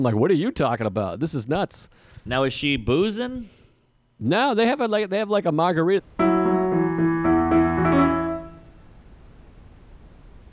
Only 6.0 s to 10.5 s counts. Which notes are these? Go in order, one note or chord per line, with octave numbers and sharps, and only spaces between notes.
F#3 E4
F#3
E3
E3
E2 E4
E3 E4
E2 F#4
E4
C#4
E4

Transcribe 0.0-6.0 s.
I'm like, what are you talking about? This is nuts. Now is she boozing? No, they have a, like they have like a margarita.